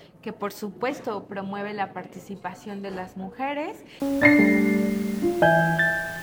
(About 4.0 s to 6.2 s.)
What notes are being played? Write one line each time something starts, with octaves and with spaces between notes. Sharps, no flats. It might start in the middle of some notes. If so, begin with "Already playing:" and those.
C#4
D4 A6 A#6 C7
G3 A3
F4
E3 E5 G#5 G6
G6 A6